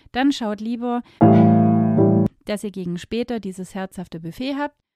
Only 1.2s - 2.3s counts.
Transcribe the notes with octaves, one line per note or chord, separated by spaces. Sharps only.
A2 E3 G3 F5
A2 E3 G3